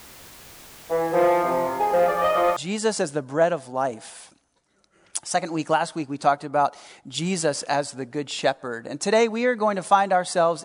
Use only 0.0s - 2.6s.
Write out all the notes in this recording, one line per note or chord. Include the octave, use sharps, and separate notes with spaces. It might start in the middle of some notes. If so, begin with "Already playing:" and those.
E3
F3
C3
G#4
F3
D5
D#5
F3